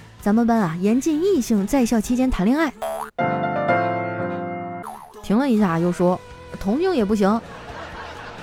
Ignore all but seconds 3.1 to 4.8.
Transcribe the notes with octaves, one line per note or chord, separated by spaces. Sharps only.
G2 D3 F3 A3 C4 F5
F5
D5
A2 F3 A3 C4 F5
G2 F3 C4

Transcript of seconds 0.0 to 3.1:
咱们班啊严禁异性在校期间谈恋爱。